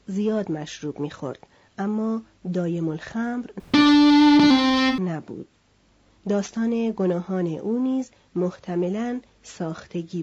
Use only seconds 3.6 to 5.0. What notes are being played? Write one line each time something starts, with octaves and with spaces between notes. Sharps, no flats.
D4
D4
C4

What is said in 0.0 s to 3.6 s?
زیاد مشروب می‌خورد اما دایم الخمر